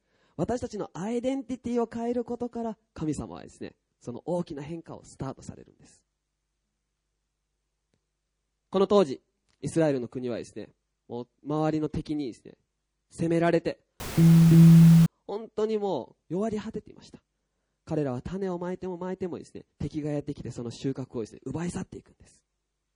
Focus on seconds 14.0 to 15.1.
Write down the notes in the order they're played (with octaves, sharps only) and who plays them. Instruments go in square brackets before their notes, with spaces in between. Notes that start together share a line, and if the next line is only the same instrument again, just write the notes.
[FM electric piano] E3
E3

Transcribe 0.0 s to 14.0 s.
私たちのアイデンティティを変えることから神様はですねその大きな変化をスタートされるんですこの当時、イスラエルの国はですね、もう周りの敵にですね、攻められて、